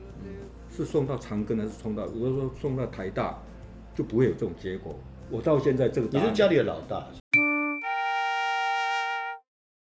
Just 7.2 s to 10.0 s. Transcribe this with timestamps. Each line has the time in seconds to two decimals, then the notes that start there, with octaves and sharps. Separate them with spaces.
7.34 D4 D7
7.84 A#4 G5